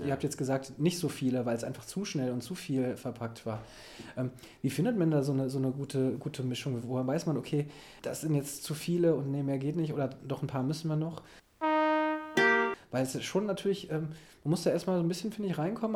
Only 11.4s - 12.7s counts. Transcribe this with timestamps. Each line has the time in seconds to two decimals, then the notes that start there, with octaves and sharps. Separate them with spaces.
11.62 D#4
12.37 A#3 G4